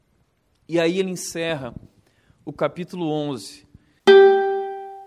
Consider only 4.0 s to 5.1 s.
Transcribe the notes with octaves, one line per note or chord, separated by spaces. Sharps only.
G4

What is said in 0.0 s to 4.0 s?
E aí ele encerra o capítulo 11,